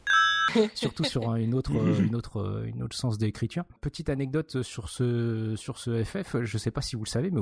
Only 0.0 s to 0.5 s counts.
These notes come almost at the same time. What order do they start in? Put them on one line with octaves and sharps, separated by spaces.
G#6 G6 E6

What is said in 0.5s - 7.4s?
surtout sur une autre une autre une autre sens d'écriture. Petite anecdote sur ce sur ce FF, je sais pas si vous le savez, mais